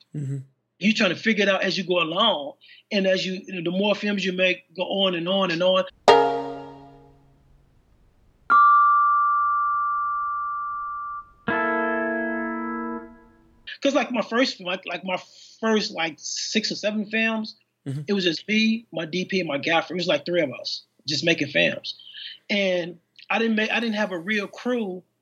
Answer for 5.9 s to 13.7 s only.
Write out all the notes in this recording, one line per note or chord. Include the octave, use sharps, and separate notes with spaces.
C#3 A#4
D6 F6
A#3 E4 A4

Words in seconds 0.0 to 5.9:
Mm-hmm. You're trying to figure it out as you go along, and as you, you know, the more films you make, go on and on and on.